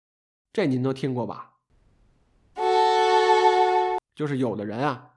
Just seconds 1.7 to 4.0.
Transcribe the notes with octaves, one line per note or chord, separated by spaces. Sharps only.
F#4 A4